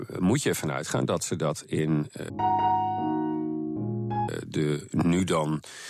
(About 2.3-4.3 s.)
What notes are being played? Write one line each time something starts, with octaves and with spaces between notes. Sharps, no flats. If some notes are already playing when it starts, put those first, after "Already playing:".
Already playing: G#2 D#3 G#3 C#4 F4
F#5 A#5
F#5 A#5
D#3 A#3 D#4 F#4
A#2 G#3 C#4 F4
G#5